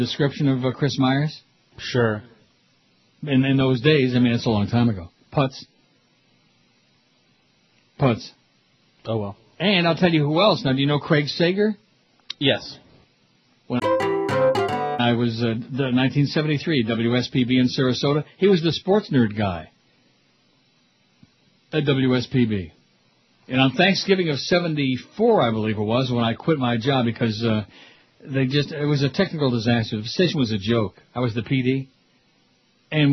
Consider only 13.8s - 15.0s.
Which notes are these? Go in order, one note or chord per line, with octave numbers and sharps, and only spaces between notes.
E4 C5
E3 G4
C#3 C4 C5
F4 G4 G#4
D3 B3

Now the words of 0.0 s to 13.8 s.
description of uh, Chris Myers? Sure. In, in those days, I mean, it's a long time ago. Putz. Putz. Oh well. And I'll tell you who else. Now, do you know Craig Sager? Yes. when